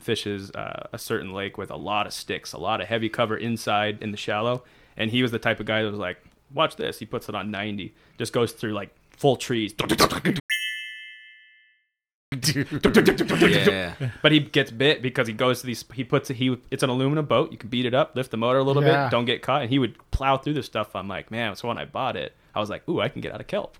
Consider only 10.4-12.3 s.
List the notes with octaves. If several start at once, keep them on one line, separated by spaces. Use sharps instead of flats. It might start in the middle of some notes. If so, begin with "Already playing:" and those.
A6 B6 C7 E7 F#7 G7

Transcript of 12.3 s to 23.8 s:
yeah. but he gets bit because he goes to these. He puts it. He it's an aluminum boat. You can beat it up, lift the motor a little Yeah. bit, don't get caught, and he would plow through this stuff. I'm like, man. So when I bought it, I was like, ooh, I can get out of kelp